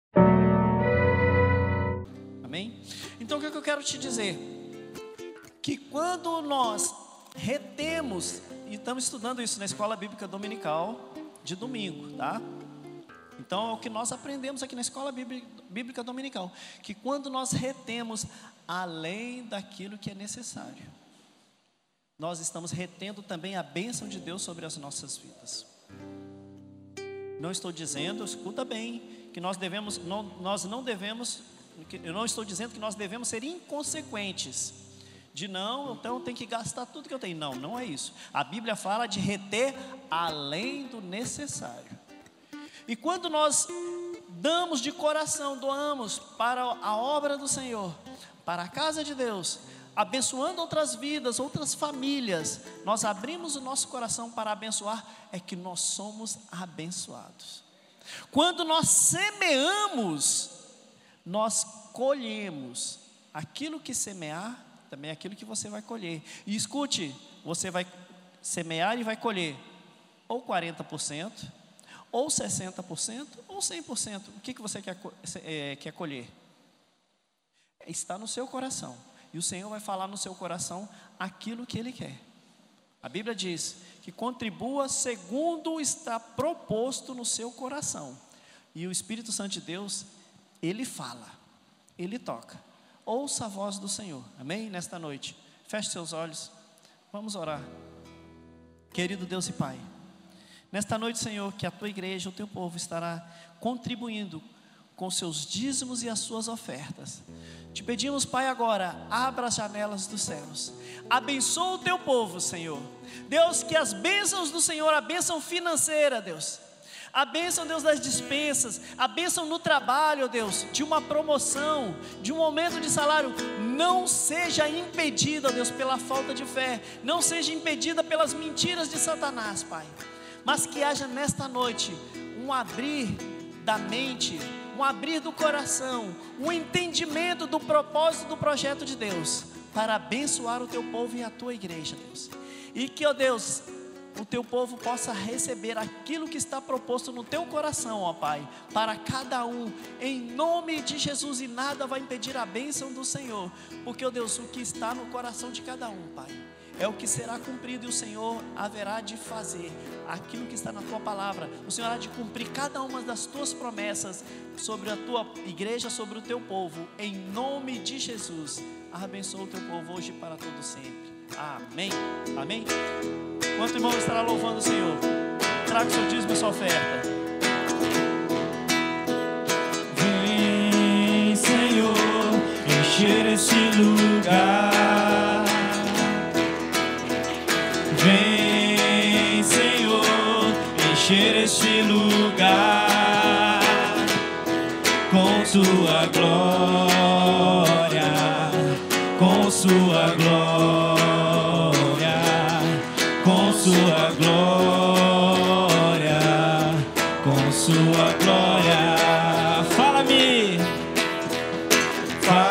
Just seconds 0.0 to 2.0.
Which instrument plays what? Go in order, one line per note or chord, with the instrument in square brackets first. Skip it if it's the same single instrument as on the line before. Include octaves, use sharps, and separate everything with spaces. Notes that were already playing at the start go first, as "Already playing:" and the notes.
[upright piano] E1 F#3 D5 [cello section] A3
[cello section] F#2 B4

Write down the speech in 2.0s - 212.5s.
Amém? Então o que, é eu quero te dizer? Que quando nós retemos, e estamos estudando isso na escola bíblica dominical de domingo, tá? Então é o que nós aprendemos aqui na escola bíblica dominical, que quando nós retemos além daquilo que é necessário, nós estamos retendo também a bênção de Deus sobre as nossas vidas. Não estou dizendo, escuta bem, que nós devemos, não, nós não devemos, eu não estou dizendo que nós devemos ser inconsequentes. De não, então tem que gastar tudo que eu tenho. Não, não é isso. A Bíblia fala de reter além do necessário. E quando nós damos de coração, doamos para a obra do Senhor, para a casa de Deus, abençoando outras vidas, outras famílias, nós abrimos o nosso coração para abençoar, é que nós somos abençoados. Quando nós semeamos, nós colhemos aquilo que semear, também é aquilo que você vai colher. E escute, você vai semear e vai colher ou 40%, Ou 60% ou 100%. O que, que você quer, é, quer colher? Está no seu coração. E o Senhor vai falar no seu coração aquilo que Ele quer. A Bíblia diz que contribua segundo está proposto no seu coração. E o Espírito Santo de Deus, Ele fala, Ele toca. Ouça a voz do Senhor, amém? Nesta noite, feche seus olhos, vamos orar. Querido Deus e Pai, nesta noite, Senhor, que a tua igreja, o teu povo estará contribuindo com seus dízimos e as suas ofertas. Te pedimos, Pai, agora, abra as janelas dos céus, abençoa o teu povo, Senhor. Deus, que as bênçãos do Senhor, a bênção financeira, Deus, a bênção, Deus, das dispensas, a bênção no trabalho, Deus, de uma promoção, de um aumento de salário, não seja impedida, Deus, pela falta de fé, não seja impedida pelas mentiras de Satanás, Pai, mas que haja nesta noite um abrir da mente, um abrir do coração, um entendimento do propósito do projeto de Deus, para abençoar o teu povo e a tua igreja, Deus. E que, ó Deus, o teu povo possa receber aquilo que está proposto no teu coração, ó Pai, para cada um, em nome de Jesus, e nada vai impedir a bênção do Senhor, porque, ó Deus, o que está no coração de cada um, Pai é o que será cumprido e o Senhor haverá de fazer aquilo que está na tua palavra. O Senhor há de cumprir cada uma das tuas promessas sobre a tua igreja, sobre o teu povo, em nome de Jesus. Abençoa o teu povo hoje e para todo sempre. Amém. Amém. Quanto irmão estará louvando o Senhor? Traga o seu dízimo e sua oferta. Vem, Senhor, encher esse lugar. Vem, Senhor, encher este lugar com Sua glória, com Sua glória,